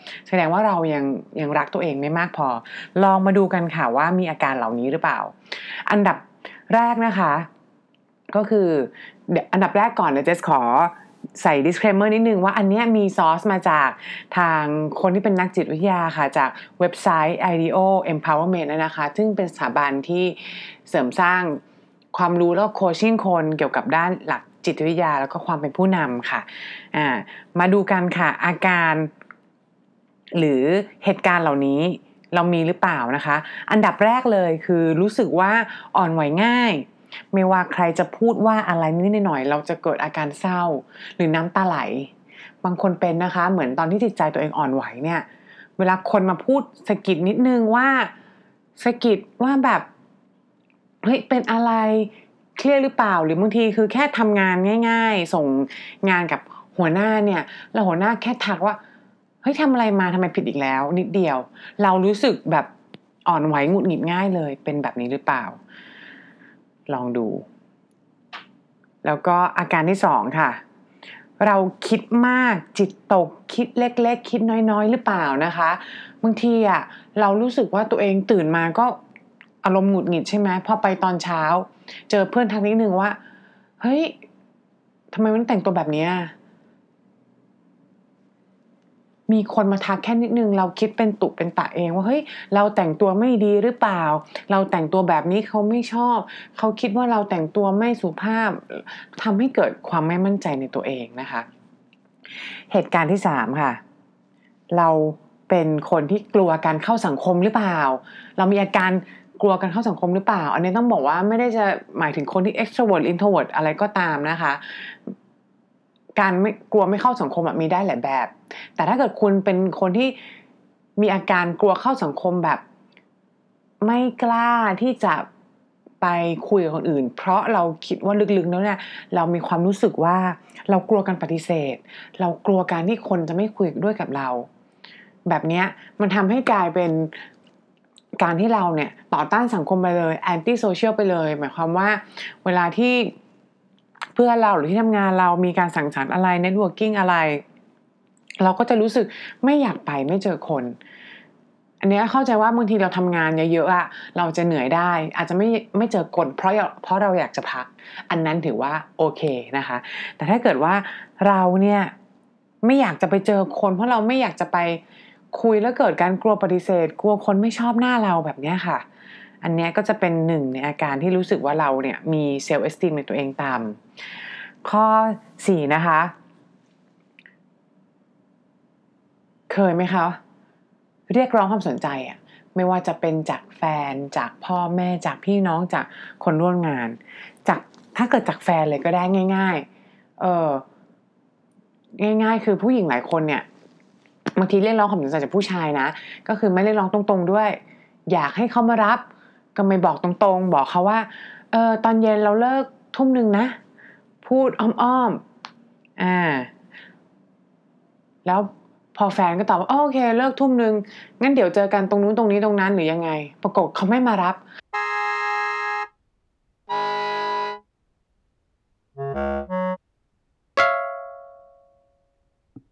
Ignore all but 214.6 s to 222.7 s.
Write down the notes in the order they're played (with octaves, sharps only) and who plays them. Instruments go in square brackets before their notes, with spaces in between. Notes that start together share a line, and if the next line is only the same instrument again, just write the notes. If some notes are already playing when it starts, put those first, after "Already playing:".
[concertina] G#4 G#5 A#5 C6 E6
[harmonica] G#3 G#5 B5
[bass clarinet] C#3
C#2
F#3
[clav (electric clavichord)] C#5 E5 F5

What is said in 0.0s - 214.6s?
แสดงว่าเรายังยังรักตัวเองไม่มากพอลองมาดูกันค่ะว่ามีอาการเหล่านี้หรือเปล่าอันดับแรกนะคะก็คืออันดับแรกก่อนเดี๋ยวเจสขอ ใส่ disclaimer นิดนึงว่าอันเนี้ยมีซอสมาจาก ทาง คนที่เป็นนักจิตวิทยาค่ะ จากเว็บไซต์ IDEO Empowerment นะคะ ซึ่งเป็นสถาบันที่ เสริมสร้างความรู้แล้วโคชชิ่งคนเกี่ยวกับด้านหลัก จิตวิทยาแล้วก็ความเป็นผู้นำค่ะอ่ามาดูกันค่ะอาการหรือเหตุการณ์เหล่านี้เรามีหรือเปล่านะคะอันดับแรกเลยคือรู้สึกว่าอ่อนไหวง่ายไม่ว่าใครจะพูดว่าอะไรนิดหน่อย เราจะเกิดอาการเศร้าหรือน้ำตาไหลบางคนเป็นนะคะ เหมือนตอนที่จิตใจตัวเองอ่อนไหวเนี่ยเวลาคนมาพูดสะกิดนิดนึงว่าสะกิดว่าแบบเฮ้ยเป็นอะไรเครียดหรือเปล่า หรือบางทีคือแค่ทำงานง่าย ๆ ส่งงานกับหัวหน้าเนี่ยแล้วหัวหน้าแค่ทักว่าเฮ้ยทำอะไรมาทำไมผิดอีกแล้ว นิดเดียวเรารู้สึกแบบอ่อนไหวหงุดหงิดง่ายเลย เป็นแบบนี้หรือเปล่าลองดูแล้วก็อาการที่สองค่ะเราคิดมากจิตตกคิดเล็ก ๆ คิดน้อยๆ หรือเปล่านะคะบางทีอะเรารู้สึกว่าตัวเองตื่นมาก็อารมณ์หงุดหงิดใช่ไหมพอไปตอนเช้าเจอเพื่อนทักนิดนึงว่าเฮ้ยทำไมมันแต่งตัวแบบนี้มีคนมาทักแค่นิดนึง เราคิดเป็นตุเป็นตะเองว่าเฮ้ยเราแต่งตัวไม่ดีหรือเปล่าเราแต่งตัวแบบนี้เขาไม่ชอบเขาคิดว่าเราแต่งตัวไม่สุภาพทำให้เกิดความไม่มั่นใจในตัวเองนะคะเหตุการณ์ที่สามค่ะเราเป็นคนที่กลัวการเข้าสังคมหรือเปล่าเรามีอาการกลัวการเข้าสังคมหรือเปล่า อันนี้ต้องบอกว่าไม่ได้จะ หมายถึงคนที่ extrovert introvert อะไรก็ตามนะคะ การไม่กลัวไม่เข้าสังคมมีได้หลายแบบแต่ถ้าเกิดคุณเป็นคนที่มีอาการกลัวเข้าสังคมแบบไม่กล้าที่จะไปคุยกับคนอื่น เพราะเราคิดว่าลึกๆแล้วเนี่ยเรามีความรู้สึกว่าเรากลัวการปฏิเสธเรากลัวการที่คนจะไม่คุยด้วยกับเราแบบนี้มันทำให้กลายเป็น การที่เราเนี่ยต่อต้านสังคมไปเลย antisocial ไปเลย หมายความว่า เวลาที่ เพื่อนเราหรือที่ทำงานเรามีการสังสรรค์อะไร networking อะไร เราก็จะรู้สึกไม่อยากไปไม่เจอคนอันนี้เข้าใจว่าบางทีเราทำงานเยอะๆอะเราจะเหนื่อยได้ อาจจะไม่ไม่เจอคนเพราะเพราะเราอยากจะพักอันนั้นถือว่าโอเคนะคะแต่ถ้าเกิดว่าเราเนี่ยไม่อยากจะไปเจอคน เพราะเราไม่อยากจะไปคุยแล้วเกิดการกลัวปฏิเสธ กลัวคนไม่ชอบหน้าเราแบบนี้ค่ะอันนี้ก็จะเป็นหนึ่งในอาการที่รู้สึกว่าเราเนี่ยมีเซลล์เอสติมในตัวเองต่ำข้อสี่นะคะเคยไหมคะเรียกร้องความสนใจอะไม่ว่าจะเป็นจากแฟนจากพ่อแม่จากพี่น้องจากคนร่วมงานจากถ้าเกิดจากแฟนเลยก็ได้ง่ายๆ เออง่าย ๆ คือผู้หญิงหลายคนเนี่ยบางทีเรียกร้องความสนใจจากผู้ชายนะก็คือไม่เรียกร้องตรงๆด้วยอยากให้เขามารับก็ไม่บอกตรงๆ บอกเขาว่าเออตอนเย็นเราเลิกทุ่มหนึ่งนะพูดอ้อมๆอ่าแล้วพอแฟนก็ตอบว่าโอเค เลิกทุ่มนึงงั้นเดี๋ยวเจอกันตรงนู้นตรงนี้ตรงนั้นหรือยังไงปรากฏเขาไม่มารับ